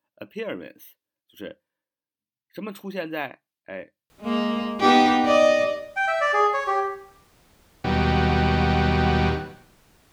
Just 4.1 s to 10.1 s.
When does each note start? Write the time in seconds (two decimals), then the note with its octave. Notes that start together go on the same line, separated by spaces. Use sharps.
4.21 G#3 A#3
4.80 B3 D#4 G4
5.25 D5 D#5
5.96 G5
6.08 E5
6.21 D5
6.33 G#4
6.54 C#5
6.67 G4
7.84 D#2 B2 F#3 G3